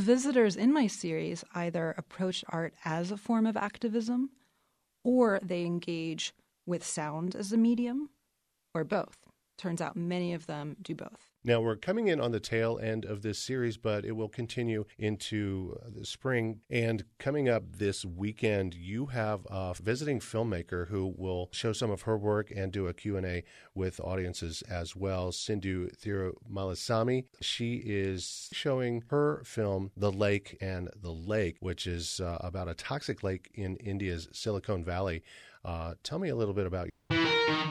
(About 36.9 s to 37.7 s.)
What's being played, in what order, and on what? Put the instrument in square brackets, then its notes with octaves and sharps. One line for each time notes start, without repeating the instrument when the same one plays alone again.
[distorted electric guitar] E3
A#4
D#3